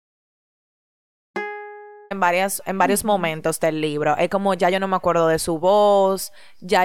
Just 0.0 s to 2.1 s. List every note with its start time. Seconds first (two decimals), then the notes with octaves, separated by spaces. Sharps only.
1.36 G#4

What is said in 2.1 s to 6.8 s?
en varias, en varios momentos del libro. Es como ya yo no me acuerdo de su voz, ya